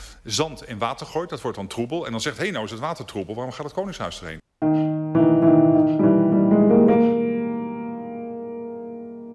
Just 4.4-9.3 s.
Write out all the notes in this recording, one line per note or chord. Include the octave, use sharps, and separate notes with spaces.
D#3
E3
D#3
E3
D#3
D#3
G3
E3
G3
G#3
A#3
A#3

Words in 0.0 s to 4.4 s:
zand in water gooit, dat wordt dan troebel. En dan zegt, hé, hey, nou is het water troebel, waarom gaat het Koningshuis erheen?